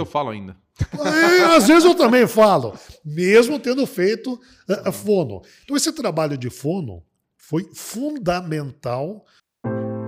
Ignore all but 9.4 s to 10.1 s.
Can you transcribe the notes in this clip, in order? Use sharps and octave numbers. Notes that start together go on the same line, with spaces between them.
A2 A3 C4 G4 C5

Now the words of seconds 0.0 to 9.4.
Eu falo ainda. É, às vezes eu também falo, mesmo tendo feito eh, fono. Então, esse trabalho de fono foi fundamental